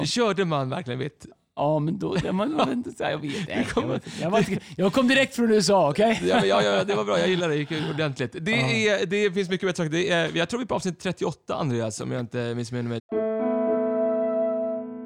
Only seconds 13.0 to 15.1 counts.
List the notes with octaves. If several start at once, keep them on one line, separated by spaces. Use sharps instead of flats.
A3 E5
B3
A3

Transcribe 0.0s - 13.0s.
Körde man verkligen vitt? Ja men då, det man, jag vet inte. Jag, jag, jag kom direkt från USA, okej? Ja, men, ja, ja, det var bra, jag gillar det. Det gick ordentligt. Det, är, det finns mycket bättre saker. Det är, jag tror vi är på avsnitt 38, Andreas, om jag inte missminner mig.